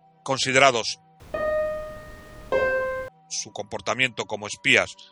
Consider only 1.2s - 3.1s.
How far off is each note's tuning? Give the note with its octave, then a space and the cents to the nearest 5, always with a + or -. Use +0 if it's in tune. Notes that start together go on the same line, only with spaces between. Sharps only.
D#5 -20
C5 -10